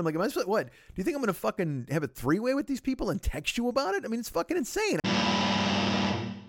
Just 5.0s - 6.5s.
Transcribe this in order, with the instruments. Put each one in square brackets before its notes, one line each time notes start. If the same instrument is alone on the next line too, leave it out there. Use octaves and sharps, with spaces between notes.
[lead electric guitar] G2 A#2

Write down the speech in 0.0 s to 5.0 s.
I'm like, am I supposed, what? Do you think I'm going to fucking have a three way with these people and text you about it? I mean, it's fucking insane.